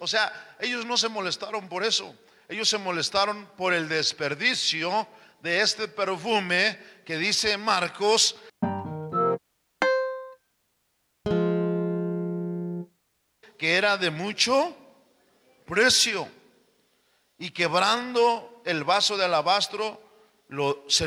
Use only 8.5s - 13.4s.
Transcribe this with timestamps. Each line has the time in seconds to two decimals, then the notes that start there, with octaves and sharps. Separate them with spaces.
8.62 G2 D5 G5 A#5
8.84 D#3 A#4
9.12 C3 F3 A#3 E6
9.82 C5
11.26 F3 G#3